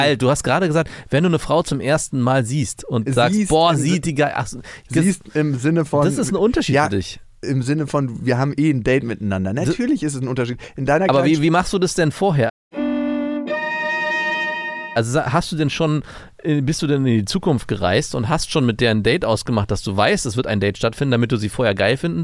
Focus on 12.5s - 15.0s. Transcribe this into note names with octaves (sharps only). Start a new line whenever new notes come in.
B3 D4
D#5 A#5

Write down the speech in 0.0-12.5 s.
halt, du hast gerade gesagt, wenn du eine Frau zum ersten Mal siehst und Siehst sagst, boah, sieht die geil, ach, Siehst im Sinne von... das ist ein Unterschied ja, für dich. im Sinne von, wir haben eh ein Date miteinander. Natürlich ist es ein Unterschied. In deiner Aber wie, wie machst du das denn vorher?